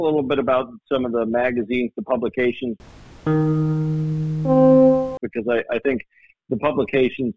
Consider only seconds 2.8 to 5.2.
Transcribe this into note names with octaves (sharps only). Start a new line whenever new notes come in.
D#3
C4